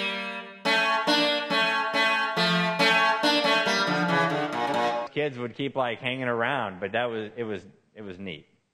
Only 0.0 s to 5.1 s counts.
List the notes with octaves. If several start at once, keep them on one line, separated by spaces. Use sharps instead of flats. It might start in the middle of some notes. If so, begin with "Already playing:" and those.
Already playing: G3 A#3
A3 C#4
A#3 D4
A3 C#4
A3 C#4
F3 A3
A3 C#4
A#3 D4
A3 C#4
G3 A#3
D3 F3
C#3 E3
D3
A#2
C#3
A#2